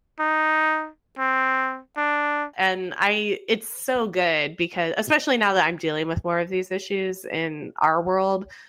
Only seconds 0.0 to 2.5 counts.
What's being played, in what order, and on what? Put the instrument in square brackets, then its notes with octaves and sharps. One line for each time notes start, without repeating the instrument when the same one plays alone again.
[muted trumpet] D#4
C4
D4